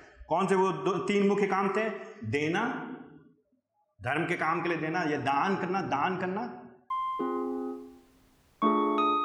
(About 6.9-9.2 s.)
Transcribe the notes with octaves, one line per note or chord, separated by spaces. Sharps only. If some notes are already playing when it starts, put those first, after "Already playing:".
Already playing: C6
C4 F4 G#4
A3 D4 F4 G#4 C#6
D#6